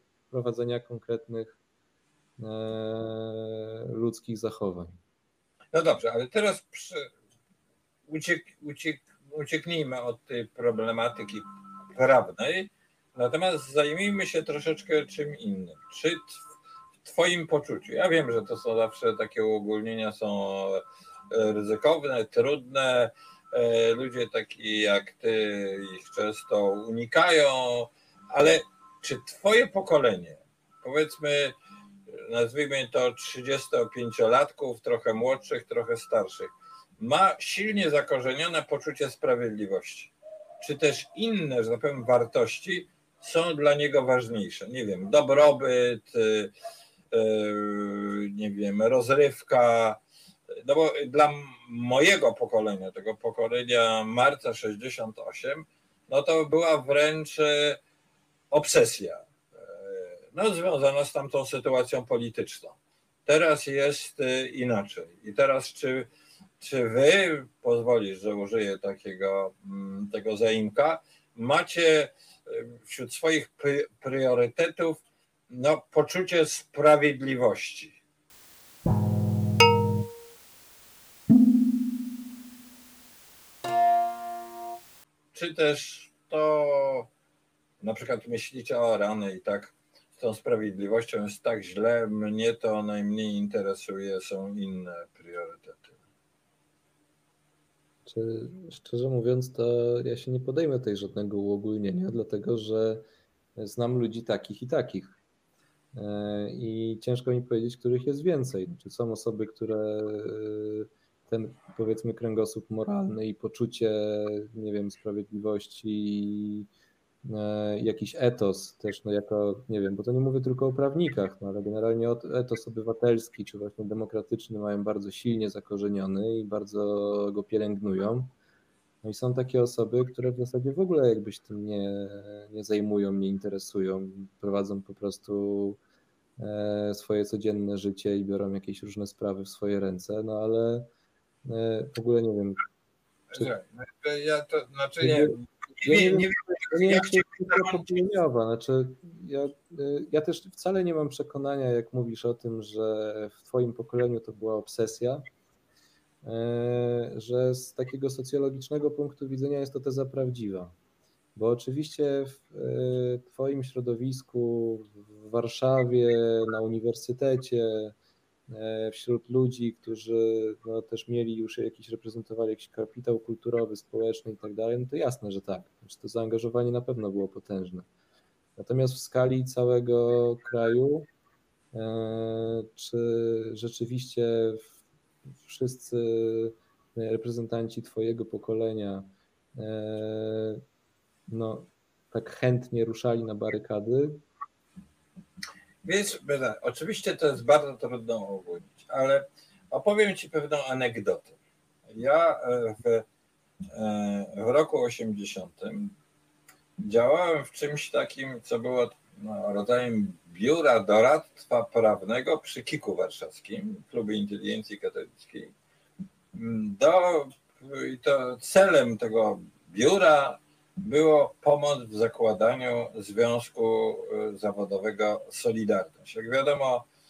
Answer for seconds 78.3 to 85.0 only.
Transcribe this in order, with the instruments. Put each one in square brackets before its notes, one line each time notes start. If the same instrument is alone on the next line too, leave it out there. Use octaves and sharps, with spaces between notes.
[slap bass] G#2 B2 E3
[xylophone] A#4 A#5 C#7
[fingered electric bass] A3 B3 C4
[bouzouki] A#3 F4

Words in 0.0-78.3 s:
wprowadzenia konkretnych e, ludzkich zachowań. No dobrze, ale teraz przy, uciek, uciek, ucieknijmy od tej problematyki prawnej, natomiast zajmijmy się troszeczkę czym innym. Czy Twoim poczuciu? Ja wiem, że to są zawsze takie uogólnienia, są e, ryzykowne, trudne. E, ludzie taki jak ty ich często unikają, ale czy Twoje pokolenie, powiedzmy, nazwijmy to 35-latków, trochę młodszych, trochę starszych, ma silnie zakorzenione poczucie sprawiedliwości? Czy też inne, że tak powiem, wartości są dla niego ważniejsze? Nie wiem, dobrobyt, E, nie wiem, rozrywka. No bo dla mojego pokolenia, tego pokolenia marca 68, no to była wręcz e, obsesja. E, no, związana z tamtą sytuacją polityczną. Teraz jest inaczej. I teraz, czy, czy wy, pozwolisz, że użyję takiego mm, tego zaimka, macie wśród swoich priorytetów no, poczucie sprawiedliwości.